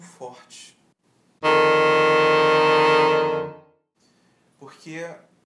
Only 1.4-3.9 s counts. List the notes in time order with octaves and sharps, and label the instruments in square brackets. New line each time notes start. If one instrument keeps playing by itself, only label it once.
[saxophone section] F2 D3 D#3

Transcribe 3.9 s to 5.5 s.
Porque